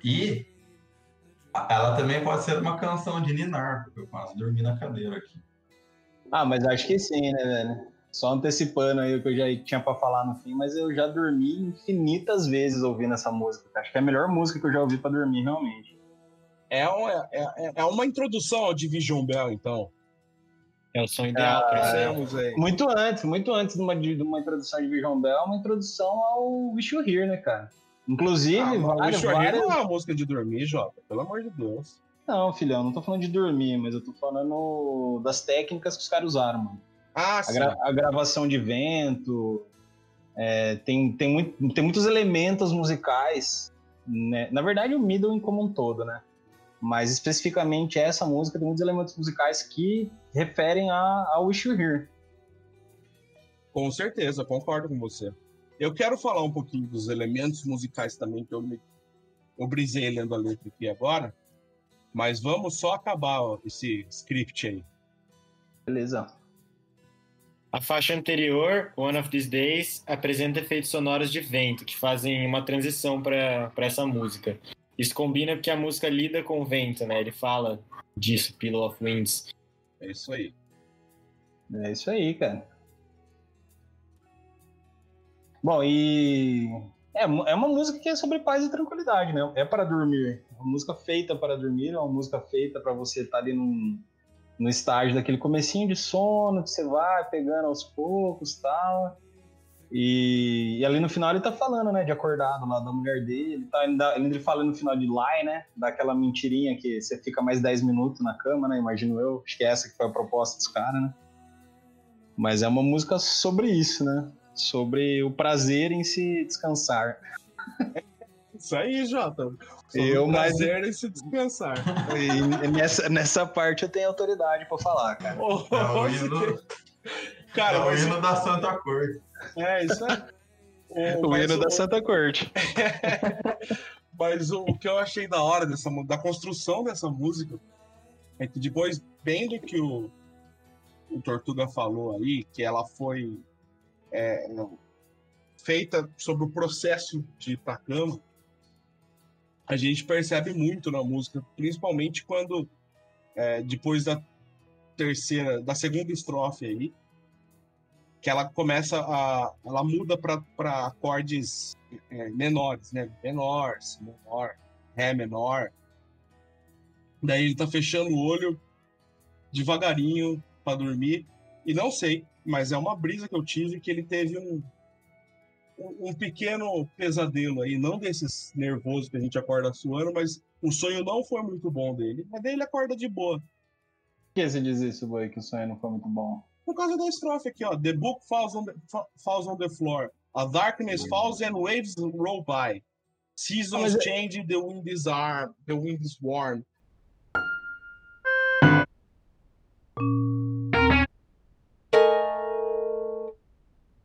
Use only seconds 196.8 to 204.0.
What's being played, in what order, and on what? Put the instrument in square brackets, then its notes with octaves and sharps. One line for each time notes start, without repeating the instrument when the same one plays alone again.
[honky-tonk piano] F6
[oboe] C5
[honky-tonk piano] G#1 D3 F#7 [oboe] B4
[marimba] A#2 C#4
[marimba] D#2 C4 [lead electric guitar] A#4
[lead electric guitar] C#4
[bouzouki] A3 A#4 D#5 G#5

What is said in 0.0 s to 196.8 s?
E ela também pode ser uma canção de Ninar, porque eu quase dormi na cadeira aqui. Ah, mas acho que sim, né, velho? Só antecipando aí o que eu já tinha pra falar no fim, mas eu já dormi infinitas vezes ouvindo essa música. Acho que é a melhor música que eu já ouvi pra dormir, realmente. É, uma- é- é uma introdução ao Division Bell, então. É o som ideal Ah, pra você. Aí. Muito antes, muito antes de uma, de uma introdução de Vision Bell, uma introdução ao Wish You Here, né, cara? Inclusive, Ah, várias, Wish You Here várias... não é uma música de dormir, Jota. Pelo amor de Deus. Não, filhão, não tô falando de dormir, mas eu tô falando das técnicas que os caras usaram, mano. Ah, A, sim. gra- a gravação de vento, é, tem, tem, muito, tem muitos elementos musicais, né? Na verdade, o Middle como um todo, né? Mas especificamente essa música tem muitos elementos musicais que referem a, a Wish You Here. Com certeza, concordo com você. Eu quero falar um pouquinho dos elementos musicais também, que eu, me, eu brisei lendo a letra aqui agora. Mas vamos só acabar ó, esse script aí. Beleza. A faixa anterior, One of These Days, apresenta efeitos sonoros de vento que fazem uma transição para essa música. Isso combina porque a música lida com o vento, né? Ele fala disso, Pillow of Winds. É isso aí. É isso aí, cara. Bom, e é, é uma música que é sobre paz e tranquilidade, né? É para dormir. É uma música feita para dormir, é uma música feita para você estar ali num, no estágio daquele comecinho de sono que você vai pegando aos poucos tal. E, e ali no final ele tá falando, né, de acordado lá da mulher dele, tá, ele, dá- ele fala no final de lie, né, daquela mentirinha que você fica mais 10 minutos na cama, né, imagino eu, acho que é essa que foi a proposta dos caras, né. Mas é uma música sobre isso, né, sobre o prazer em se descansar. Isso aí, Jota. Eu, mas- prazer em se descansar. E nessa, nessa parte eu tenho autoridade pra falar, cara. É o hino, Cara, é o mas hino da Santa Corte. é isso aí. O mas hino da Santa Corte. Mas o, o que eu achei da hora dessa da construção dessa música é que depois, bem do que o, o Tortuga falou aí, que ela foi é, feita sobre o processo de ir pra cama, a gente percebe muito na música, principalmente quando é, depois da terceira, da segunda estrofe aí, que ela começa a. ela muda para acordes é, menores, né? Menor, menor, ré menor. Daí ele tá fechando o olho devagarinho para dormir. E não sei, mas é uma brisa que eu tive que ele teve um, um pequeno pesadelo aí, não desses nervosos que a gente acorda suando, mas o sonho não foi muito bom dele. Mas daí ele acorda de boa. Por que você diz isso, Boi, que o sonho não foi muito bom? Por causa da estrofe aqui, ó. The book falls on the, fa- falls on the floor. A darkness falls and waves roll by. Seasons Mas é- change, the wind is arm, the wind is warm.